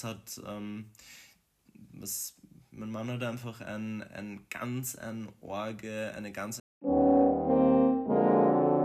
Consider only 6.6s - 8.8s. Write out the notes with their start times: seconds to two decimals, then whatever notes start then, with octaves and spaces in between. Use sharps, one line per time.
6.83 D#2 D#3 G3 B3 C#4
7.45 A#3 C4
8.07 F2 D3 F#3 G#3 A#3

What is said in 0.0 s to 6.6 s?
hat, ähm, was, mein Mann hat einfach ein, ein ganz ein Orge, eine ganz